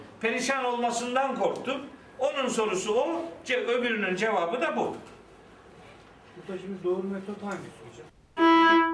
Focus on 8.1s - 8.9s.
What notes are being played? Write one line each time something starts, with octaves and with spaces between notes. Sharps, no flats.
E4